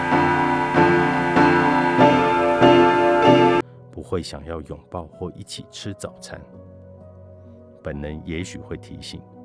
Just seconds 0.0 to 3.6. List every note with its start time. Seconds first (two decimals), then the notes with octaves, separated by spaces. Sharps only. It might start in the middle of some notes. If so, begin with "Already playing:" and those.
Already playing: F2 D3 F3
0.11 F2 D3 F3
0.74 F2 D3 F3
1.36 F2 D3 F3
1.98 C3 F3 D4 F4 A4
2.61 C3 F3 D4 F4 A4
3.22 C3 F3 D4 F4 A4